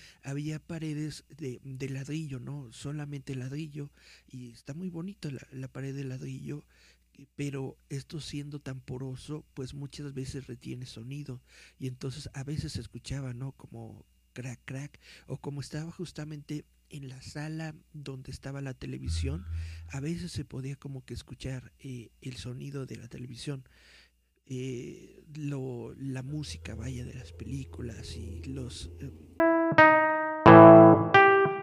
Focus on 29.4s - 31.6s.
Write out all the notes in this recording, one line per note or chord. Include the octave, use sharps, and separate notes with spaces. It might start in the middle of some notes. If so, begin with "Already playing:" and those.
Already playing: E4
D#4
A2 E3
G4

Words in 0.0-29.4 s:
había paredes de, ladrillo, ¿no? Solamente ladrillo, y está muy bonito la, la, pared de ladrillo, pero esto siendo tan poroso, pues muchas veces retiene sonido, y entonces a veces se escuchaba, ¿no? Como crack, crack, o como estaba justamente en la sala donde estaba la televisión, a veces se podía como que escuchar eh, el sonido de la televisión. Eh, lo, la música, vaya, de las películas y los, eh,